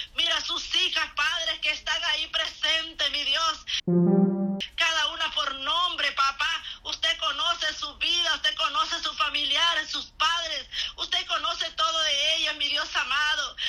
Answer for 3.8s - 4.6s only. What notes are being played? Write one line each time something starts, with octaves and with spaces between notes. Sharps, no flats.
F3
G3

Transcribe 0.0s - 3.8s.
Mira sus hijas, padres, que están ahí presentes, mi Dios.